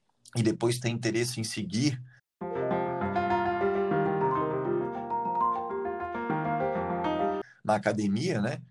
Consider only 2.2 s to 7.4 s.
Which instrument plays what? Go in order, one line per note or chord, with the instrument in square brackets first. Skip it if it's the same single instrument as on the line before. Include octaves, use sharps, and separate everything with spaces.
[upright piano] F3 [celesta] G4
[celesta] A#4
[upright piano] C3
[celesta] D#5
[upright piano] F3 [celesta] G5
[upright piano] C3
G2
F4
[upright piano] F4 [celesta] A#5
[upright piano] F4
[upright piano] G3 [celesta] G4
[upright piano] G3 [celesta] G4
[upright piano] D#3 [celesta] F5
[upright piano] D#3 [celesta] G5
[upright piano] C3 [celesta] A#5
[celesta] C6
[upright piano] D#4
[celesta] A#4
[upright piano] C3 [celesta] G4
[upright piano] G3 [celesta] F4
[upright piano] A#3
[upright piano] A#3 [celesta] G5
[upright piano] A#3 [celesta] A#5
[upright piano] F3 [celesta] A#5
[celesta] A#5
[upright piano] A#3 [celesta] C6
[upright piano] A#4 [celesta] G5
[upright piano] A#3 [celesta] G4
[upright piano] F4
F4
A#3
[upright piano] D#3 [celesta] G5
[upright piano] A#3 [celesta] F5
[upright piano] G4 [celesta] C5
[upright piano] F2
F3
D#4
[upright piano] G3 [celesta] F5